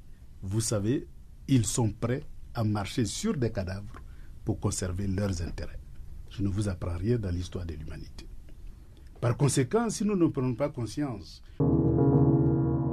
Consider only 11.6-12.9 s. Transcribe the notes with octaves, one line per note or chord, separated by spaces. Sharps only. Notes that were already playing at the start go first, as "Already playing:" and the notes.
Already playing: E1 D#2 C#3
E3
E1
C#3
D#2
E3